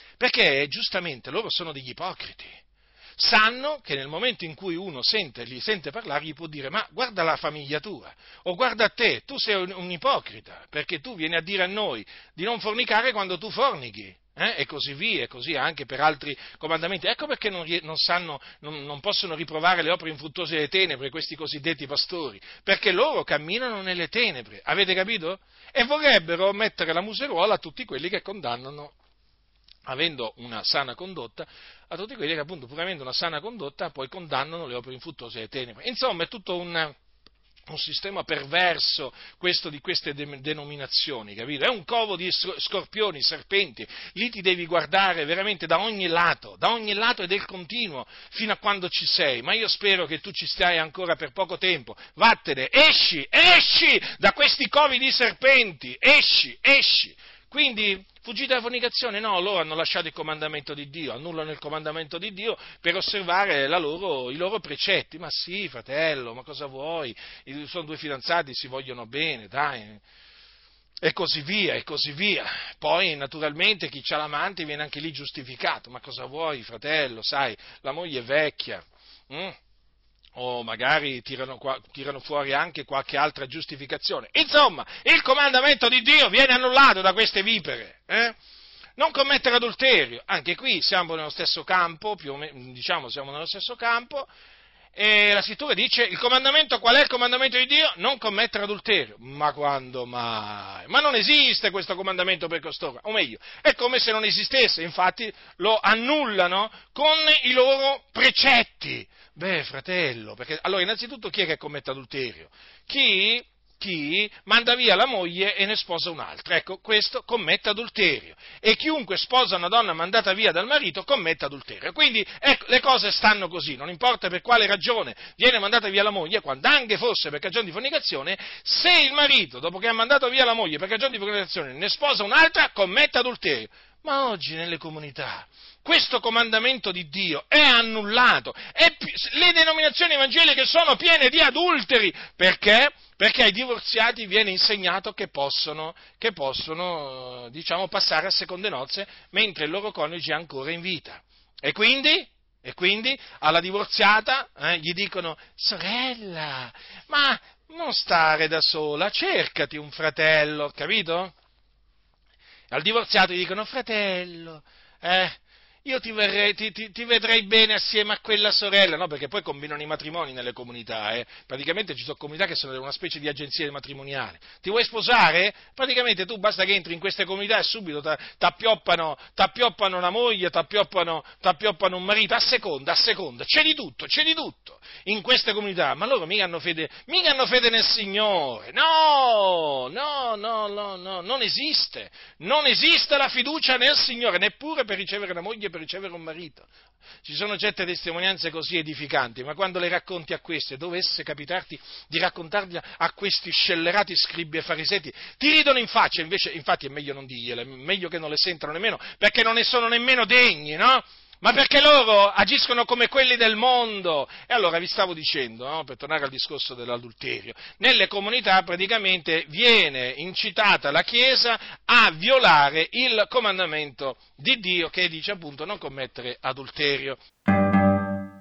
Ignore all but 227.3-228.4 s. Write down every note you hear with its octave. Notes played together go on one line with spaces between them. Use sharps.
G2
G2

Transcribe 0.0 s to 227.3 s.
Perché giustamente loro sono degli ipocriti. Sanno che nel momento in cui uno sente, li sente parlare, gli può dire, ma guarda la famiglia tua, o guarda te, tu sei un, un ipocrita, perché tu vieni a dire a noi di non fornicare quando tu fornichi. Eh? E così via, e così anche per altri comandamenti. Ecco perché non, non, sanno, non, non, possono riprovare le opere infruttuose delle tenebre, questi cosiddetti pastori, perché loro camminano nelle tenebre, avete capito? E vorrebbero mettere la museruola a tutti quelli che condannano, avendo una sana condotta, a tutti quelli che appunto pur avendo una sana condotta poi condannano le opere infruttuose delle tenebre. Insomma, è tutto un un sistema perverso questo di queste denominazioni, capito? È un covo di scorpioni, serpenti, lì ti devi guardare veramente da ogni lato, da ogni lato e del continuo, fino a quando ci sei, ma io spero che tu ci stai ancora per poco tempo, vattene, esci, esci da questi covi di serpenti, esci, esci, quindi fuggite dalla fornicazione? No, loro hanno lasciato il comandamento di Dio, annullano il comandamento di Dio per osservare loro, i loro precetti. Ma sì, fratello, ma cosa vuoi? Sono due fidanzati, si vogliono bene, dai. E così via, e così via. Poi, naturalmente, chi ha l'amante viene anche lì giustificato. Ma cosa vuoi, fratello? Sai, la moglie è vecchia. Mm? O magari tirano, tirano, fuori anche qualche altra giustificazione. Insomma, il comandamento di Dio viene annullato da queste vipere. Eh? Non commettere adulterio, anche qui siamo nello stesso campo, più o meno, diciamo siamo nello stesso campo, e la scrittura dice, il comandamento, qual è il comandamento di Dio? Non commettere adulterio. Ma quando mai? Ma non esiste questo comandamento per costoro. O meglio, è come se non esistesse, infatti lo annullano con i loro precetti. Beh, fratello, perché allora innanzitutto chi è che commette adulterio? Chi chi manda via la moglie e ne sposa un'altra. Ecco, questo commette adulterio. E chiunque sposa una donna mandata via dal marito commette adulterio. Quindi ecco, le cose stanno così, non importa per quale ragione viene mandata via la moglie, quando anche fosse per cagione di fornicazione, se il marito, dopo che ha mandato via la moglie per cagione di fornicazione, ne sposa un'altra, commette adulterio. Ma oggi nelle comunità questo comandamento di Dio è annullato. È, le denominazioni evangeliche sono piene di adulteri. Perché? Perché ai divorziati viene insegnato che possono, che possono diciamo, passare a seconde nozze mentre il loro coniuge è ancora in vita. E quindi, e quindi alla divorziata eh, gli dicono, sorella, ma non stare da sola, cercati un fratello, capito? Al divorziato gli dicono, fratello, eh, io ti, verrei, ti, ti, ti, vedrei bene assieme a quella sorella, no? Perché poi combinano i matrimoni nelle comunità, eh? Praticamente ci sono comunità che sono una specie di agenzie matrimoniali. Ti vuoi sposare? Praticamente tu basta che entri in queste comunità e subito t'appioppano, t'appioppano una moglie, t'appioppano, t'appioppano un marito, a seconda, a seconda, c'è di tutto, c'è di tutto in queste comunità, ma loro mica hanno fede, mica hanno fede nel Signore, no, no, no, no, no, non esiste, non esiste la fiducia nel Signore, neppure per ricevere una moglie per ricevere un marito. Ci sono certe testimonianze così edificanti, ma quando le racconti a queste, dovesse capitarti di raccontarle a questi scellerati scribi e fariseti, ti ridono in faccia, invece, infatti è meglio non dirgliele, meglio che non le sentano nemmeno, perché non ne sono nemmeno degni, no? Ma perché loro agiscono come quelli del mondo. E allora vi stavo dicendo, no? per tornare al discorso dell'adulterio, nelle comunità praticamente viene incitata la Chiesa a violare il comandamento di Dio che dice appunto non commettere adulterio.